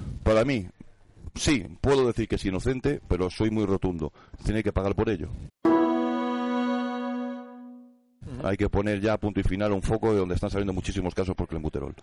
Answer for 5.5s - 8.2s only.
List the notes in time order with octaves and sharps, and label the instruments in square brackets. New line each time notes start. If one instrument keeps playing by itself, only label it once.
[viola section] B3 C#5 [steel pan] E4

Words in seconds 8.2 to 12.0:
Hay que poner ya punto y final un foco de donde están saliendo muchísimos casos por clenbuterol.